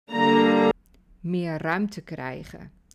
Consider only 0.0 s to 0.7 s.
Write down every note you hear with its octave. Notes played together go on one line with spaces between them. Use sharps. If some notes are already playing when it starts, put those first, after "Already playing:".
D3 G3 A#3 D4 A#5